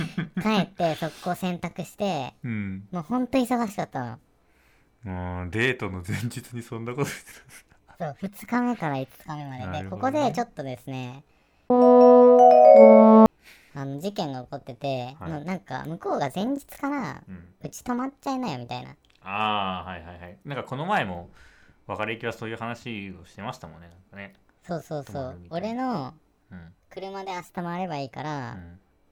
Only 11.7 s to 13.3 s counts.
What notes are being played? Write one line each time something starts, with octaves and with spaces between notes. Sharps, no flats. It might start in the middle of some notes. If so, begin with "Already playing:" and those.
Already playing: B3
E5
E5
F#5
D#5
C#5
A3 C#5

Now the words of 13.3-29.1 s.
あの、事件が起こってて、はい。もうなんか、向こうが前日から、うん。うち泊まっちゃいなよ、みたいな。ああはいはいはい。なんかこの前も別れ行きはそういう話をしてましたもんねなんかね。そうそうそう。俺のうん。車で明日回ればいいから、うん。